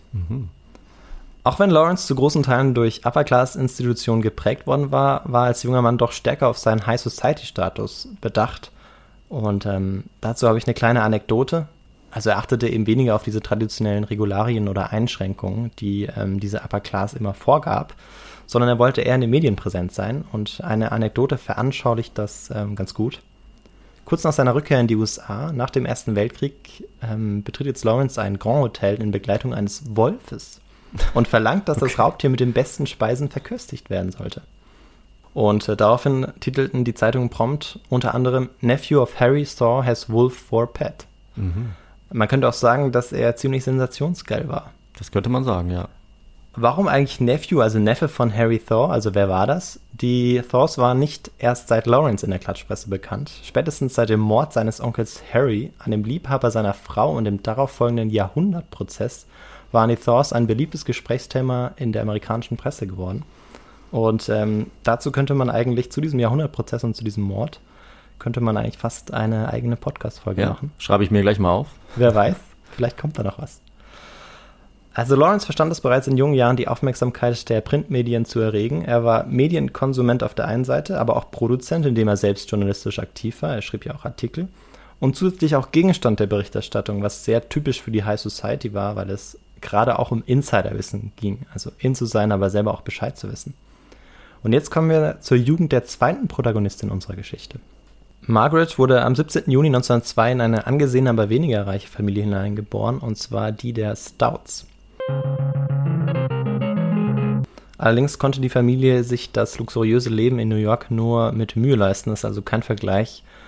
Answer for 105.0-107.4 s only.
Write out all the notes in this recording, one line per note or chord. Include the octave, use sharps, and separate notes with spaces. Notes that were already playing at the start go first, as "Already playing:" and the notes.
Already playing: C5
C#3
C#3
C#3
C#3
C#3
E3
C#3
C#5
C3 C5
C3 A#4
G#3 A#4
G#3 C#5
E3 C#5
G#3 G#4
C3
G#4
G#3